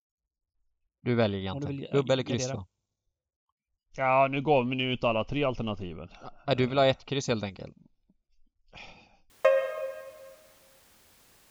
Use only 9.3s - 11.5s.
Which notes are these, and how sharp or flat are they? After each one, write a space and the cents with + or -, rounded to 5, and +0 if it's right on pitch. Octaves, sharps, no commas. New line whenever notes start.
C5 +40 D#5 +0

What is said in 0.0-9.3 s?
Du väljer egentligen. Vill, gubbe eller kryss 2? Ja, nu gav vi ju ut alla tre alternativen. Ja, du vill ha ett kryss helt enkelt?